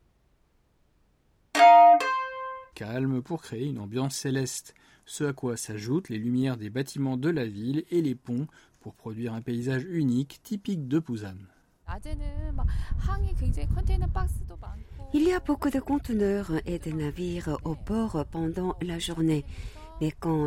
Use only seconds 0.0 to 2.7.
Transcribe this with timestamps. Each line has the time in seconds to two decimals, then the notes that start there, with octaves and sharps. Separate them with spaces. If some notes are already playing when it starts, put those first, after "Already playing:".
1.55 D#4 D#5 F5
2.00 C5